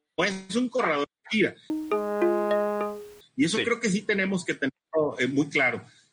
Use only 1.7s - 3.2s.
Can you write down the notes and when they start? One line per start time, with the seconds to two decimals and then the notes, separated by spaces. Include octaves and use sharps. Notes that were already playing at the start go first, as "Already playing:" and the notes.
Already playing: D#4
1.92 G#3 G#4
2.22 F4
2.51 D#5
2.81 G#4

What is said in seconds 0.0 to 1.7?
es un corredor que tira.